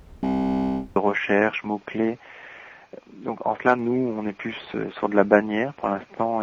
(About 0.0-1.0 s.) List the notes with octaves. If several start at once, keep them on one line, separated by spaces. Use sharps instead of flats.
C2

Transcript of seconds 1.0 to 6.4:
recherche, mots-clés, Donc en cela, nous, on est plus euh, sur de la bannière pour l'instant